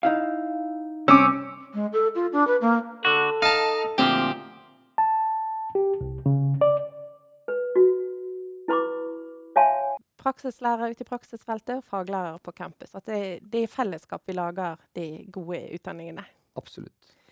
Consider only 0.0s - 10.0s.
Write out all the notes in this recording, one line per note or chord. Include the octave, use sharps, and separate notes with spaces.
D#4 E4 F5
C3 G3 C4 C#4 D6 E6
G#3
A4
F4
D4
B4
A#3
D3 F#4 A4
D#4 F5 A5
D2 A#2 F3 C4 G4
A5
G4
C2
C#3
D5
B4
F#4
E4 B4 B5 C#6 D6
C#5 E5 F5 G#5 A5 C6